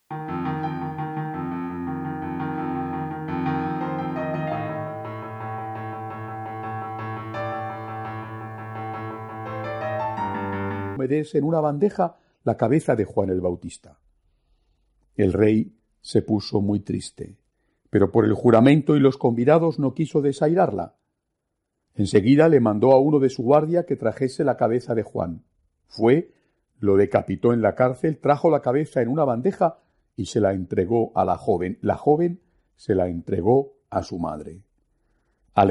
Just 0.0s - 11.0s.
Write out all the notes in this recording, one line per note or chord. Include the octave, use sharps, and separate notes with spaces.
D#3
F2
D#3
F2 G5
D#3
D#3
D#3
F2
F2
F2
D#3
D#3
F2
D#3
F2
D#3
D#3
D#3
F2
D#3
F2
D#3 C5
F2 G5
D#3 D#5
D#3 D#5
F5
A2 D#5
A2
A2
A2
A2
A2
A2
A2
A2
A2
A2
A2
A2
A2
A2
A2
A2 D5
A2
A2
A2
A2
A2
A2
A2
A2
A2
A2
A2
A2 C5
A2 D5
A2 D#5
A2 A5
G2 A#5
G2
G2
G2